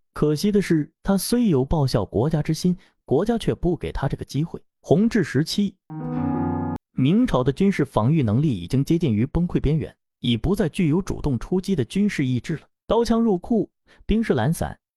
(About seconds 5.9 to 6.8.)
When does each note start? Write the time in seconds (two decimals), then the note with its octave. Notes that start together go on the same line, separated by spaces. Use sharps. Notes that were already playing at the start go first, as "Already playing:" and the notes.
Already playing: D#3
6.00 B3
6.17 F#2
6.34 F3